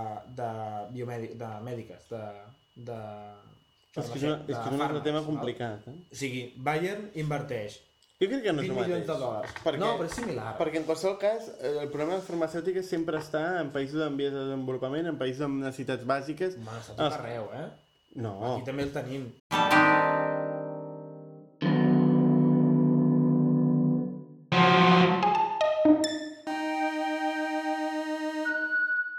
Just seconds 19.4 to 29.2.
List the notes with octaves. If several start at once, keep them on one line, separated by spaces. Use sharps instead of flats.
B2 G3 A4 A5
D#3 C4 D4 D#4 G4
D3 D#3 F#3 B3
F3 F#3
G#4
A5
D#5
D#4
A6
D#4 G5
F#6